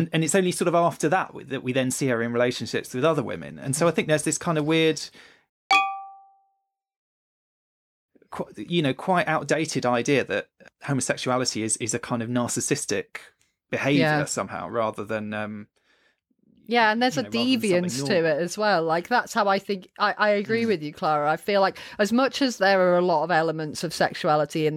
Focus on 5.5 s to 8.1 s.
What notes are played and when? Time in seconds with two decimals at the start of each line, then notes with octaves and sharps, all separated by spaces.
5.71 G5 D6 D#7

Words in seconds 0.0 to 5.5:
And and it's only sort of after that that we then see her in relationships with other women. And so I think there's this kind of weird,